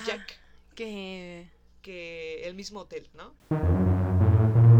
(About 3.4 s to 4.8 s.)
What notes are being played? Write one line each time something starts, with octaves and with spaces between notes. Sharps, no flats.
D#3
F2
F#2
F#2
A2
A#2